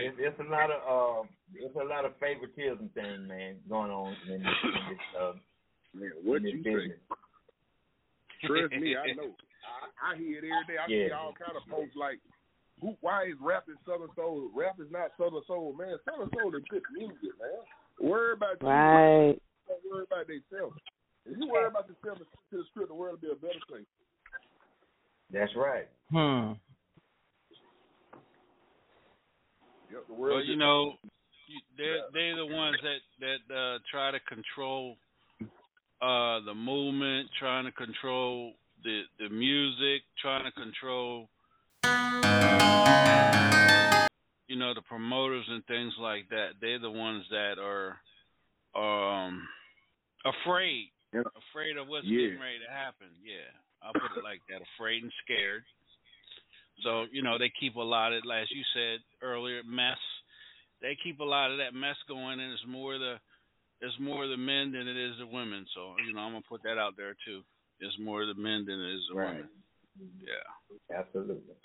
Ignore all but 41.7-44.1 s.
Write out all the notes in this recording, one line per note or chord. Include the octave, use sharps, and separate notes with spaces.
B3
G#2
G2
G#3
C#3
A2
G#2
D#4
A5
G#4